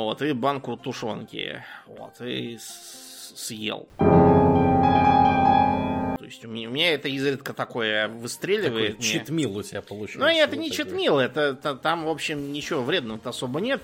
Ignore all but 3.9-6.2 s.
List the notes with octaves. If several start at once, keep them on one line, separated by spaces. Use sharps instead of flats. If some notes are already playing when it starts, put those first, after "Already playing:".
G1 F2 C#3 E3 G3 G5
G#5
G5
G#5
G5
G#5
G5
G#5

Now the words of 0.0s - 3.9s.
Вот, и банку тушенки. Вот, и съел.